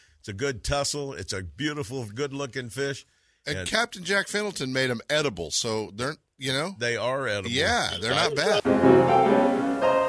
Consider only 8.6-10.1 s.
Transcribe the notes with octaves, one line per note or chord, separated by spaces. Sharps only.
F2 G#3 C4
C3 E3 F#3 G3 C4 F#4
A4 F5 G5 E6
G3 G#3 B3 C#4
C#3
C5 D#5 A#5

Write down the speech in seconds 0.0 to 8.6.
It's a good tussle. It's a beautiful, good-looking fish. And, Captain Jack Fendleton made them edible, so they're you know they are edible. Yeah, they're not bad.